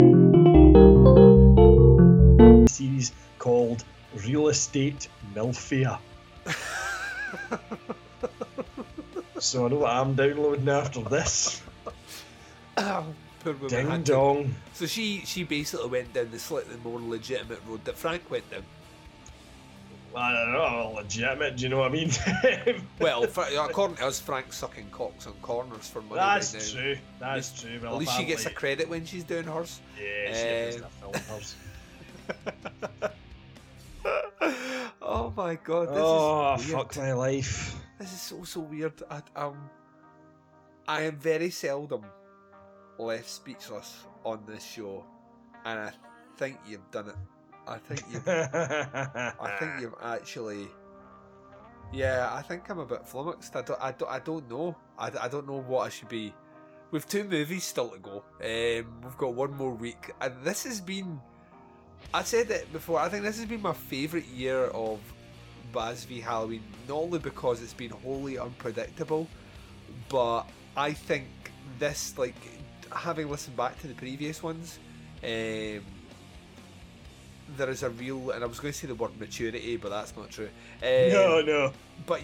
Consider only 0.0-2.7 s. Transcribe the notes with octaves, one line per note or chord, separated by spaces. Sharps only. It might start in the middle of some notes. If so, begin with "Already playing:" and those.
Already playing: C3 A3 C4 D#4 F4 G4
F3
D#3 F4
F4
C2 D#4 G4
G3 G4 A#4
C3
C5
G3 G4 A#4
C2
C2 F4 A4
C3
F3
C2
A#3 F4 A4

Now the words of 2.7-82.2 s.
series called Real Estate Milfia. so I know what I'm downloading after this. Oh, poor woman Ding dong. So she she basically went down the slightly more legitimate road that Frank went down. I don't know, legitimate, do you know what I mean? Well, Fra- according to us, Frank's sucking cocks on corners for money That's right true. That's At least- true. Well, At least she gets a credit when she's doing hers. Yeah, she Um, a film hers. oh my god! This Oh, is weird. fuck my life. This is so so weird. I, um, I am very seldom left speechless on this show, and I think you've done it. I think you've. I think you've actually. Yeah, I think I'm a bit flummoxed. I don't. I don't. I don't know. I, I don't know what I should be. We've two movies still to go. Um, we've got one more week, and this has been. I said it before. I think this has been my favourite year of Baz v Halloween, not only because it's been wholly unpredictable, but I think this, like, having listened back to the previous ones, um, there is a real, and I was going to say the word maturity, but that's not true. Um, No, no. But